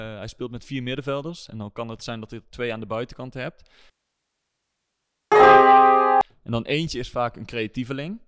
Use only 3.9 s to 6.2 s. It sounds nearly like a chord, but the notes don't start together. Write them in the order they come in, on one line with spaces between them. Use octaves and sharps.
G#4 D#5 C4 G4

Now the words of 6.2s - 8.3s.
En dan eentje is vaak een creatieveling.